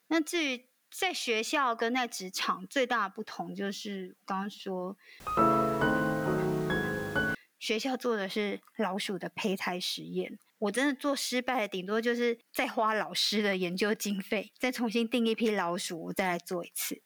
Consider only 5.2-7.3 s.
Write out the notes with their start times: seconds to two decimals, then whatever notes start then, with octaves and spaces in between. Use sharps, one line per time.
5.27 D#6
5.37 C#3 E3 A3 C#4 E4 E6
5.81 D#3 A3 C4 D#4 F#6
6.25 D#3 F#3 A3 D#4
6.70 G#2 E3 G#3 C4 G#6
7.15 D#3 A3 C#4 F#6